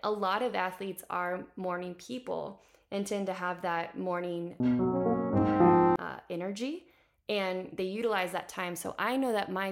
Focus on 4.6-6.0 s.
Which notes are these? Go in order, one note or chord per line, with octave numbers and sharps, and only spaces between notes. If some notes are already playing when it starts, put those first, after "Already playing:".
Already playing: B2
F#3
C#4
A#3
G#2 C4
F3